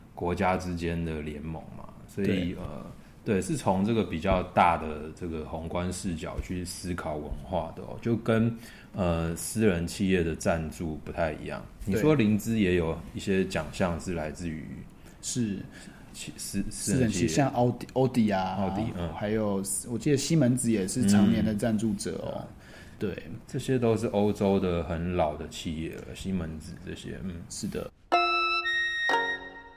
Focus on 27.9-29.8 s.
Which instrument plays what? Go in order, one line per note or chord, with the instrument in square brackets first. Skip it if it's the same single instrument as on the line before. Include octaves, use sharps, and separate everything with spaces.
[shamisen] F4 F5 [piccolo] E6
[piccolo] A#6
[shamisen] C#3 F#3 A#4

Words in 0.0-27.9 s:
国家之间的联盟嘛。所以呃，对，是从这个比较大的这个宏观视角去思考文化的哦，就跟呃私人企业的赞助不太一样。你说灵芝也有一些奖项是来自于是。私私人企业像奥迪、奥迪啊，奥迪，嗯，还有我记得西门子也是常年的赞助者哦。嗯、对，这些都是欧洲的很老的企业了，西门子这些，嗯，是的。